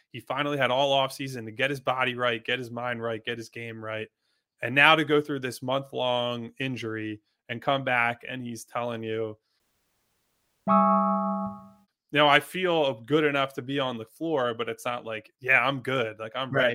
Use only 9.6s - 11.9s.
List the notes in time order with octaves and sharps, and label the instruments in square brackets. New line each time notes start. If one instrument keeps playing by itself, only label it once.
[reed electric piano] G3 E5 G#5 C#6 D#6 E6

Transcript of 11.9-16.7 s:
you know, I feel good enough to be on the floor, but it's not like, yeah, I'm good. Like I'm right.